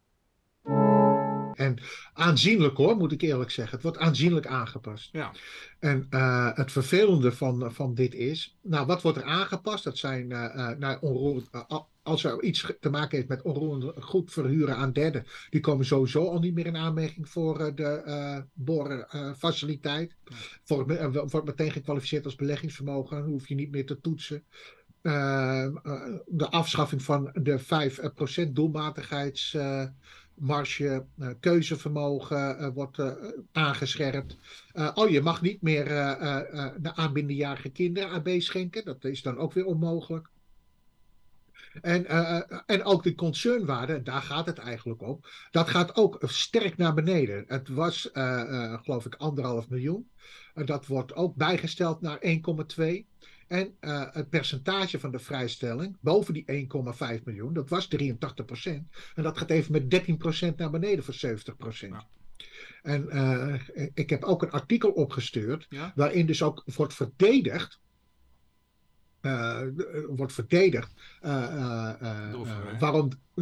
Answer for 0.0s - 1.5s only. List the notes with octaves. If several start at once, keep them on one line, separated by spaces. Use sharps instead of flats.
C#3 G#3 C#4 E4 A4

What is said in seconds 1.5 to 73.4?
En aanzienlijk hoor, moet ik eerlijk zeggen. Het wordt aanzienlijk aangepast. Ja. En het vervelende van, van dit is, nou wat wordt er aangepast? Dat zijn, nou, onroerend, als er iets te maken heeft met onroerend goed verhuren aan derden, die komen sowieso al niet meer in aanmerking voor eh, de eh me- eh, wordt meteen gekwalificeerd als beleggingsvermogen, hoef je niet meer te toetsen. Eh, eh, de afschaffing van de 5% doelmatigheidsmarge, keuzevermogen wordt aangescherpt. Oh, je mag niet meer de aanbindenjarige kinderen AB schenken. Dat is dan ook weer onmogelijk. En, eh, eh, en ook de concernwaarde, daar gaat het eigenlijk om. Dat gaat ook sterk naar beneden. Het was, eh, geloof ik, anderhalf miljoen. En dat wordt ook bijgesteld naar 1,2. En het percentage van de vrijstelling boven die 1,5 miljoen, dat was 83%. En dat gaat even met 13% naar beneden voor 70%. Ja. En ik heb ook een artikel opgestuurd, Ja. waarin dus ook wordt verdedigd eh, wordt verdedigd. Door Van Rij. waarom,